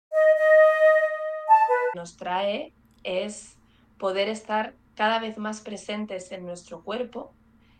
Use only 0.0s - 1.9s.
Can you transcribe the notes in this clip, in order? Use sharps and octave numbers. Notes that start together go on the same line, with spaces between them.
D#5
D#5
A5
B4